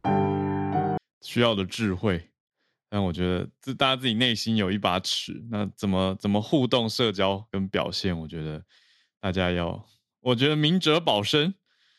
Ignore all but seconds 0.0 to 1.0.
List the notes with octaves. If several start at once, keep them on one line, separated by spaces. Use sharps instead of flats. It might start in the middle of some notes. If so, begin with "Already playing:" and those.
G2 D3 G3 G5
D#3 G3 F#5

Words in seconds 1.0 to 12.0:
需要的智慧。但我觉得，自大家自己内心有一把尺，那怎么怎么互动、社交跟表现，我觉得大家要，我觉得明哲保身，